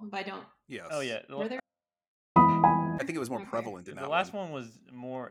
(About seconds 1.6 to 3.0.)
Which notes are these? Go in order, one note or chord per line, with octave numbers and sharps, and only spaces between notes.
E3 G#3 B3 B5 D#6
G#5 B5